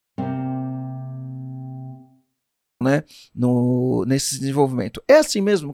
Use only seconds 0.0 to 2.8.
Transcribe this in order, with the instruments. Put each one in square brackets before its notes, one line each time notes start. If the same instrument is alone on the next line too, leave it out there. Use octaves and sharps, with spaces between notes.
[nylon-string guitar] C3 A#3 C4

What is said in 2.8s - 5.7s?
né, no, nesse desenvolvimento. É assim mesmo